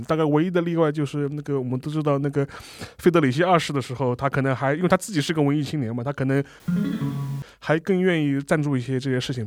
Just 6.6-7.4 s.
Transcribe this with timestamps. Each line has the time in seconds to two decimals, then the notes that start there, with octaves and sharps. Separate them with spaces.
6.68 F3
6.76 G#3
6.84 C#4
6.93 A3
7.01 C#3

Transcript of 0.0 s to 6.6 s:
大概唯一的例外就是那个我们都知道那个费德里希二世的时候，他可能还因为他自己是个文艺青年嘛，他可能